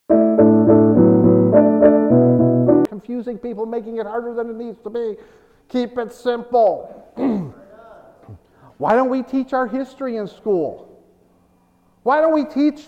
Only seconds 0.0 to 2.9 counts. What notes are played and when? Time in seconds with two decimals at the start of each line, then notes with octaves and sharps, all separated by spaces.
0.10 A3 E4 D5
0.38 A2 A3 D4 A4
0.67 A2 A3 D4 A4
0.95 A2 F#3 B3
1.24 A2 F#3 B3
1.52 A3 D4 A4 D5
1.81 A3 D4 A4 D5
2.10 B2 B3 E4
2.39 B2 B3 E4
2.66 E3 D4 F#4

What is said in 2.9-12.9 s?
confusing people, making it harder than it needs to be? Keep it simple. why don't we teach our history in school? Why don't we teach